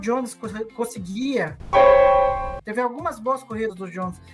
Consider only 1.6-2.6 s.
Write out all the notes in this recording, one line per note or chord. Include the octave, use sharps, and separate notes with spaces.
C5 C#5 G5 B5 C#6